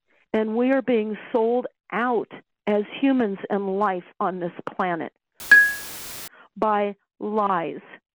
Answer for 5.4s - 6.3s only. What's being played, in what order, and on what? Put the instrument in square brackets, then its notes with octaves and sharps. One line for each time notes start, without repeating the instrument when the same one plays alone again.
[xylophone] G#6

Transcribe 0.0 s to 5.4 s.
and we are being sold out as humans and life on this planet